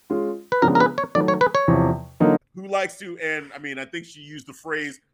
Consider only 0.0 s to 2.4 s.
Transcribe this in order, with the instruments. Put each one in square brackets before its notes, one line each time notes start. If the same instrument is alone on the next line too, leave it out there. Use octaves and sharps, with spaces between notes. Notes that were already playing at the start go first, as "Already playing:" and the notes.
[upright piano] G#3 C#4 F4
[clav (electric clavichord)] B4
[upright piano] C#3 F3 G#3 B3 D4 [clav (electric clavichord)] A#4
[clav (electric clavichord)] A#4
B4
C#5
[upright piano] D#3 F#3 A3 [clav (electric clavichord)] D5
[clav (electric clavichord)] C#5
B4
C#5
[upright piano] E2 C3 F3
D3 F#3 A#3 D#4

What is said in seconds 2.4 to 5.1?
who likes to, and I mean, I think she used the phrase